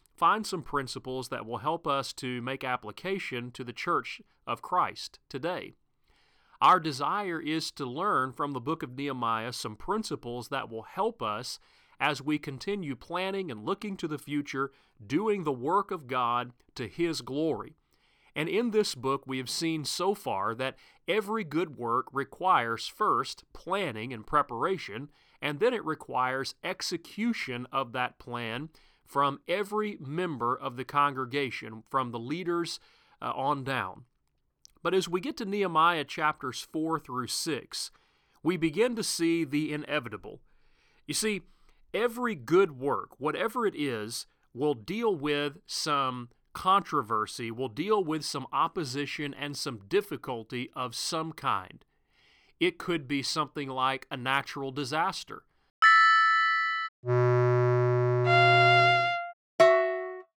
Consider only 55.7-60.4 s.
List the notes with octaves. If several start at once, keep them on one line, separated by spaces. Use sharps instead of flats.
E6 A6 B6
B2
F5
F#4 E5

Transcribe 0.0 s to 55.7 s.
find some principles that will help us to make application to the church of Christ today. Our desire is to learn from the book of Nehemiah some principles that will help us as we continue planning and looking to the future, doing the work of God to His glory. And in this book, we have seen so far that every good work requires first planning and preparation, and then it requires execution of that plan from every member of the congregation, from the leaders uh, on down. But as we get to Nehemiah chapters 4 through 6, we begin to see the inevitable. You see, every good work, whatever it is, will deal with some controversy will deal with some opposition and some difficulty of some kind. It could be something like a natural disaster.